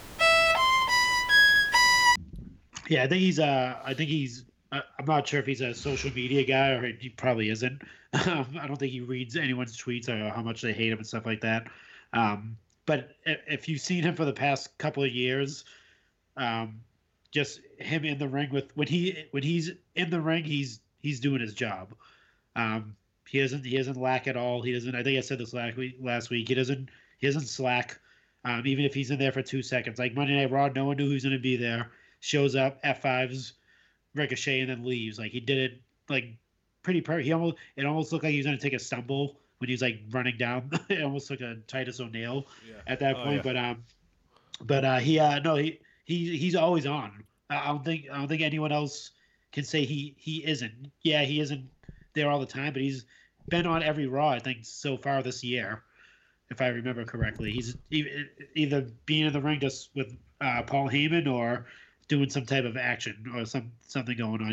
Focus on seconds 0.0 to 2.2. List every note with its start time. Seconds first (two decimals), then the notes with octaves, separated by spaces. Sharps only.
0.19 E5
0.57 C6
0.89 B5
1.30 G#6
1.72 B5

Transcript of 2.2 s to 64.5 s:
Yeah, I think he's. Uh, I think he's. I'm not sure if he's a social media guy or he probably isn't. Um, I don't think he reads anyone's tweets or how much they hate him and stuff like that. Um, but if you've seen him for the past couple of years, um, just him in the ring with when he when he's in the ring, he's he's doing his job. Um, he doesn't he doesn't lack at all. He doesn't. I think I said this last week. Last week, he doesn't he doesn't slack. Um, even if he's in there for two seconds, like Monday Night Raw, no one knew who's going to be there. Shows up, F fives, ricochet, and then leaves. Like he did it like pretty perfect. He almost it almost looked like he was going to take a stumble when he was like running down. it almost looked like a Titus O'Neil yeah. at that oh, point. Yeah. But um, but uh, he uh no he he he's always on. I don't think I don't think anyone else can say he he isn't. Yeah, he isn't there all the time, but he's been on every Raw I think so far this year, if I remember correctly. He's either being in the ring just with uh, Paul Heyman or doing some type of action or some something going on.